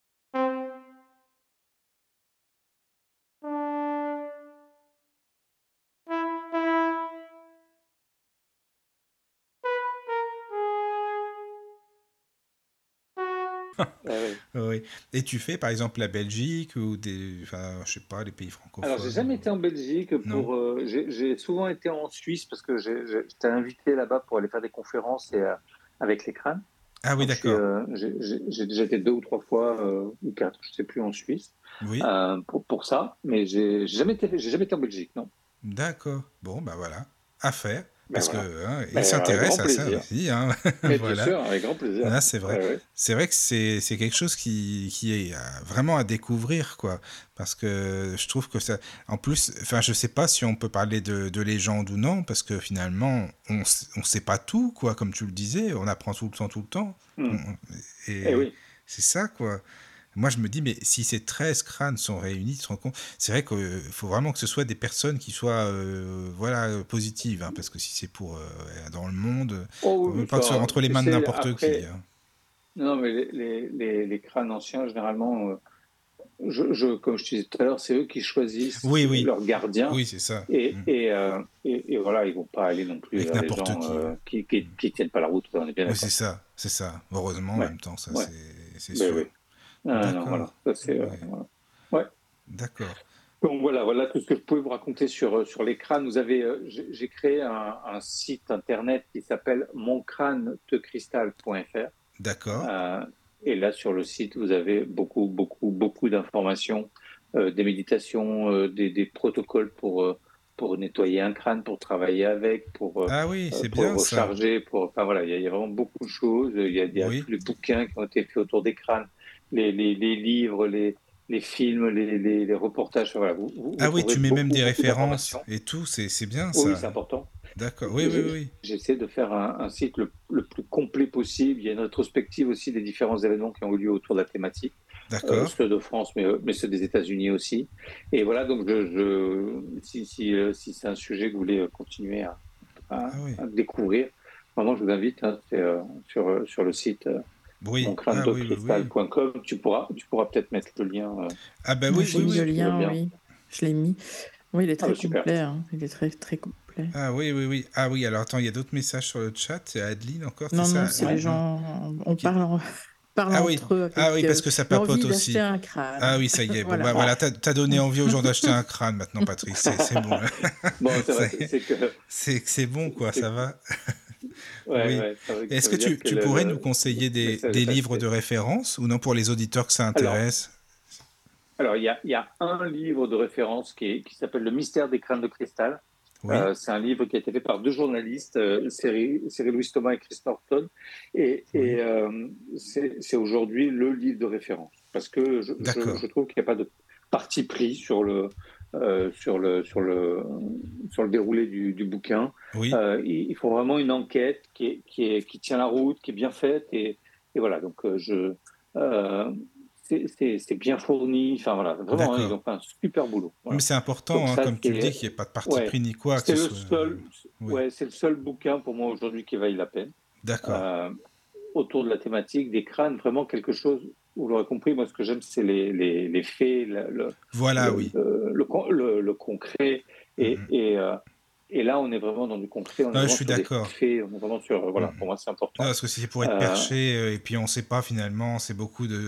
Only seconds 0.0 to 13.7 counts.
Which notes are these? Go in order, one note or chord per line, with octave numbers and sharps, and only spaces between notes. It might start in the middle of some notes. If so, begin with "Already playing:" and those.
C4
D4
E4
E4
B4
A#4
G#4
F#4